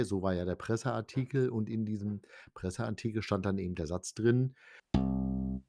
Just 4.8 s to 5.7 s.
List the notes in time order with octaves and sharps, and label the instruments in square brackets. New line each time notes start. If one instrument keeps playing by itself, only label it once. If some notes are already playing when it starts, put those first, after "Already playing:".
[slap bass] C2